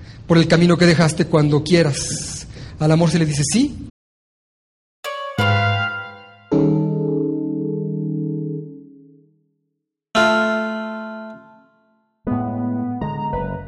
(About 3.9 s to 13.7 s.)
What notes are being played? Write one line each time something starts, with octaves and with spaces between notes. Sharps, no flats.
C#5 D5
G#2 F4 G4 B4 F5
D#3 G3 C#4 D#4 G#4 A4
A3 F4
A2 G#3 B3
D3 G#3 A#5
F#1 B4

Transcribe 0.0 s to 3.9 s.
por el camino que dejaste cuando quieras. Al amor se le dice sí